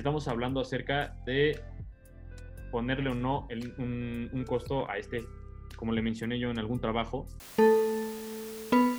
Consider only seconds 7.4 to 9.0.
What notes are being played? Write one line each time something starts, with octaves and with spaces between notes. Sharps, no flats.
A3 A4
B3 B4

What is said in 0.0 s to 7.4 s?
estamos hablando acerca de ponerle o no un, costo a este, como le mencioné yo en algún trabajo,